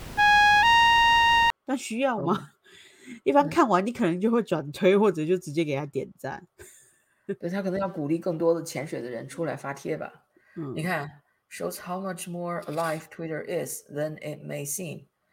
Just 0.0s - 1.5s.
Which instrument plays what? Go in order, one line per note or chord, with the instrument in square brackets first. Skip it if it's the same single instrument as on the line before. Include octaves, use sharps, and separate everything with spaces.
[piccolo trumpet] G#5
A#5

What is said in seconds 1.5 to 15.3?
但需要哦吗？一般嗯看完你可能就会转推，或者就直接给他点赞。对他可能要鼓励更多的潜水的人出来发帖吧。嗯你看，shows how much more alive Twitter is than it may seem,